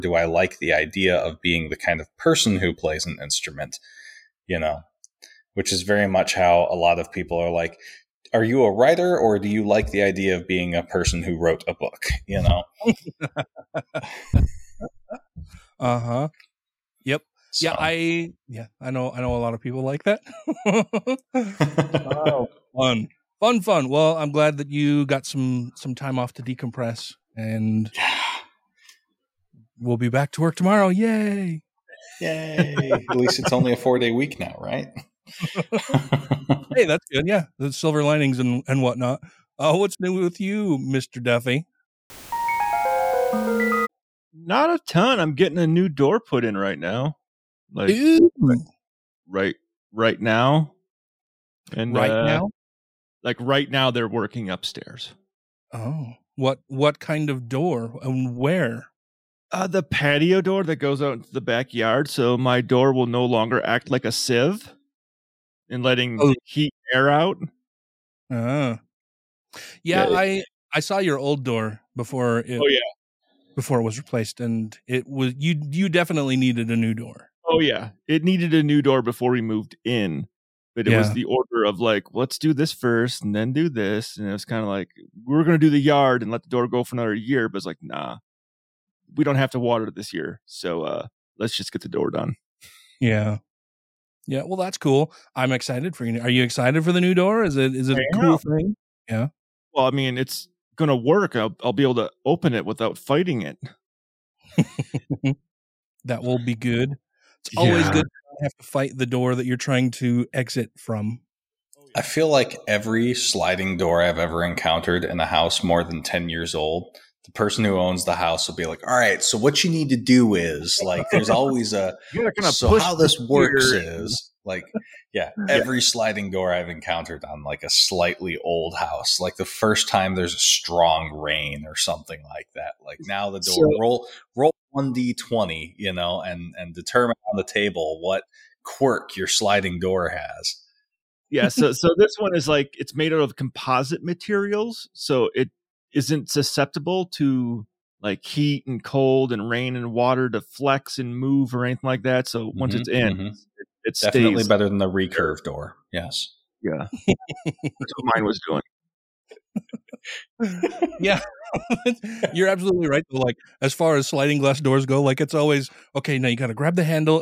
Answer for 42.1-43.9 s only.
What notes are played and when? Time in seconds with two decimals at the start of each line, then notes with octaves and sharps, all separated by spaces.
42.32 A#5
42.48 C#7
42.60 G#5
42.73 F5
42.85 C5
42.99 F#5
43.13 B4
43.33 A3
43.47 A#4
43.60 B6
43.72 D#6